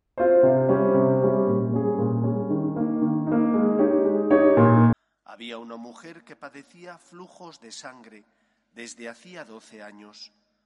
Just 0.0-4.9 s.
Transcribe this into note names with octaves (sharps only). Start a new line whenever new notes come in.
C4 F4 C5
C3
G3 C#4 G4 C5
C3
G3 C#4 G4 C5
A#2
G3 C#4 G#4
A#2
G3 C#4 G#4
D#3
A#3 D#4
D#3
A#3 D#4
G#3
D#4 G4 C#5
G#3
D#4 G4 C#5
A#2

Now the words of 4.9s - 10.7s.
Había una mujer que padecía flujos de sangre desde hacía doce años.